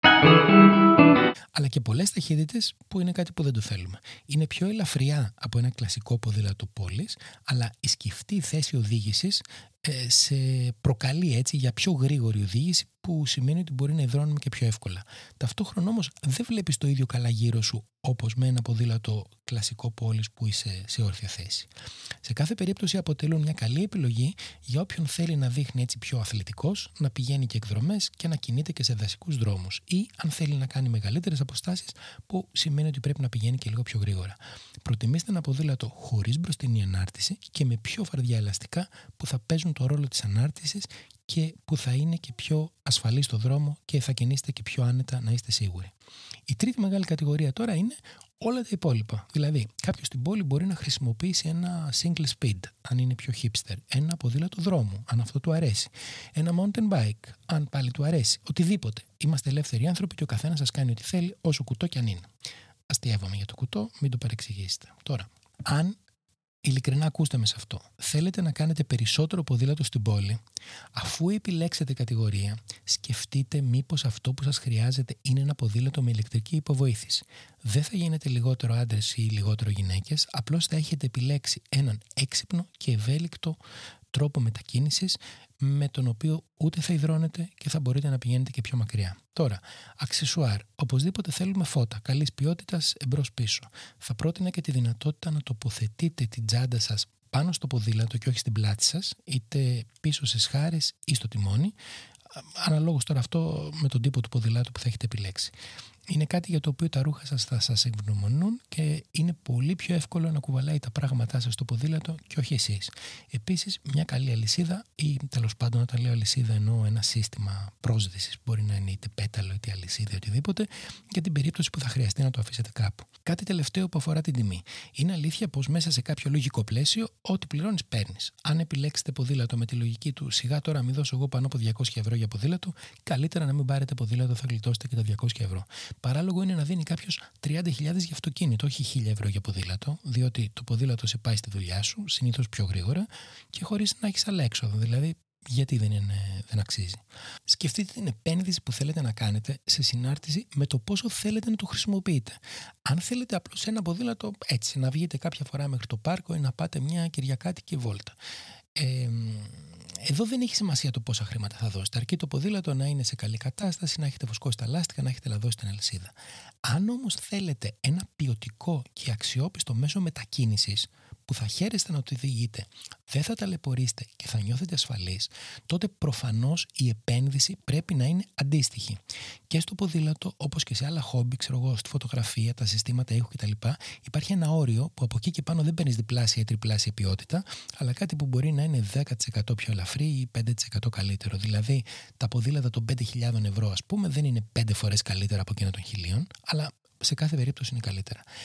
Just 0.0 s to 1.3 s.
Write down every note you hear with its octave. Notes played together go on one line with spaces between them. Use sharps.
D#4 F#5 G#5
D3 E3 G#4
G3 E4
E4
E3 D4
B3 F#4 G4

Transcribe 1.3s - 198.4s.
αλλά και πολλές ταχύτητες που είναι κάτι που δεν το θέλουμε. Είναι πιο ελαφριά από ένα κλασικό ποδήλατο πόλης, αλλά η σκεφτή θέση οδήγησης ε, σε προκαλεί έτσι για πιο γρήγορη οδήγηση που σημαίνει ότι μπορεί να υδρώνουμε και πιο εύκολα. Ταυτόχρονα όμως δεν βλέπεις το ίδιο καλά γύρω σου όπως με ένα ποδήλατο κλασικό πόλης που είσαι σε όρθια θέση. Σε κάθε περίπτωση αποτελούν μια καλή επιλογή για όποιον θέλει να δείχνει έτσι πιο αθλητικός, να πηγαίνει και εκδρομές και να κινείται και σε δασικούς δρόμους. Ή αν θέλει να κάνει μεγαλύτερες αποστάσεις, που σημαίνει ότι πρέπει να πηγαίνει και λίγο πιο γρήγορα. Προτιμήστε ένα ποδήλατο χωρίς μπροστινή ανάρτηση και με πιο φαρδιά ελαστικά που θα παίζουν το ρόλο της ανάρτησης και που θα είναι και πιο ασφαλή στο δρόμο και θα κινήσετε και πιο άνετα να είστε σίγουροι. Η τρίτη μεγάλη κατηγορία τώρα είναι όλα τα υπόλοιπα. Δηλαδή, κάποιος στην πόλη μπορεί να χρησιμοποιήσει ένα single speed, αν είναι πιο hipster, ένα ποδήλατο δρόμου, αν αυτό του αρέσει, ένα mountain bike, αν πάλι του αρέσει, οτιδήποτε. Είμαστε ελεύθεροι άνθρωποι και ο καθένας σας κάνει ό,τι θέλει, όσο κουτό κι αν είναι. Αστείευαμε για το κουτό, μην το παρεξηγήσετε. Τώρα, αν ειλικρινά ακούστε με σε αυτό. Θέλετε να κάνετε περισσότερο ποδήλατο στην πόλη, αφού επιλέξετε κατηγορία, σκεφτείτε μήπως αυτό που σας χρειάζεται είναι ένα ποδήλατο με ηλεκτρική υποβοήθηση. Δεν θα γίνετε λιγότερο άντρες ή λιγότερο γυναίκες, απλώς θα έχετε επιλέξει έναν έξυπνο και ευέλικτο τρόπο μετακίνησης με τον οποίο ούτε θα υδρώνετε και θα μπορείτε να πηγαίνετε και πιο μακριά. Τώρα, αξεσουάρ. Οπωσδήποτε θέλουμε φώτα καλής ποιότητας εμπρός-πίσω. Θα πρότεινα και τη δυνατότητα να τοποθετείτε την τσάντα σας πάνω στο ποδήλατο και όχι στην πλάτη σας, είτε πίσω σε σχάρες ή στο τιμόνι, αναλόγως τώρα αυτό με τον τύπο του ποδηλάτου που θα έχετε επιλέξει είναι κάτι για το οποίο τα ρούχα σας θα σας ευγνωμονούν και είναι πολύ πιο εύκολο να κουβαλάει τα πράγματά σας στο ποδήλατο και όχι εσείς. Επίσης, μια καλή αλυσίδα ή τέλος πάντων όταν λέω αλυσίδα εννοώ ένα σύστημα πρόσδεσης μπορεί να είναι είτε πέταλο είτε αλυσίδα οτιδήποτε για την περίπτωση που θα χρειαστεί να το αφήσετε κάπου. Κάτι τελευταίο που αφορά την τιμή. Είναι αλήθεια πως μέσα σε κάποιο λογικό πλαίσιο ό,τι πληρώνεις παίρνεις. Αν επιλέξετε ποδήλατο με τη λογική του σιγά τώρα μην δώσω εγώ πάνω από 200 ευρώ για ποδήλατο, καλύτερα να μην πάρετε ποδήλατο θα γλιτώσετε και τα 200 ευρώ. Παράλογο είναι να δίνει κάποιος 30.000 για αυτοκίνητο, όχι 1.000 ευρώ για ποδήλατο, διότι το ποδήλατο σε πάει στη δουλειά σου, συνήθως πιο γρήγορα και χωρίς να έχεις άλλα έξοδα. Δηλαδή, γιατί δεν, είναι, δεν αξίζει. Σκεφτείτε την επένδυση που θέλετε να κάνετε σε συνάρτηση με το πόσο θέλετε να το χρησιμοποιείτε. Αν θέλετε απλώς ένα ποδήλατο έτσι, να βγείτε κάποια φορά μέχρι το πάρκο ή να πάτε μια κυριακάτικη βόλτα. Ε, εδώ δεν έχει σημασία το πόσα χρήματα θα δώσετε. Αρκεί το ποδήλατο να είναι σε καλή κατάσταση, να έχετε βοσκώσει τα λάστιχα, να έχετε λαδώσει την αλυσίδα. Αν όμως θέλετε ένα ποιοτικό και αξιόπιστο μέσο μετακίνησης, που θα χαίρεστε να το διηγείτε, δεν θα ταλαιπωρήσετε και θα νιώθετε ασφαλείς, τότε προφανώς η επένδυση πρέπει να είναι αντίστοιχη. Και στο ποδήλατο, όπως και σε άλλα χόμπι, ξέρω εγώ, στη φωτογραφία, τα συστήματα ήχου κτλ., υπάρχει ένα όριο που από εκεί και πάνω δεν παίρνεις διπλάσια ή τριπλάσια ποιότητα, αλλά κάτι που μπορεί να είναι 10% πιο ελαφρύ ή 5% καλύτερο. Δηλαδή, τα ποδήλατα των 5.000 ευρώ, ας πούμε, δεν είναι 5 φορές καλύτερα από εκείνα των χιλίων, αλλά σε κάθε περίπτωση είναι καλύτερα.